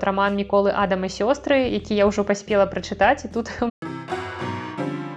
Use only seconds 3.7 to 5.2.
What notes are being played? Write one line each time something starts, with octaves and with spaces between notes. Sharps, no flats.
C3 E3
G1 F2 F#4
G1 G#2 B2 F#3
D3 F3 G3 C4 C#4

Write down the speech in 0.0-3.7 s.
раман міколы Адама сёстры, які я ўжо паспела прачытаць і тут у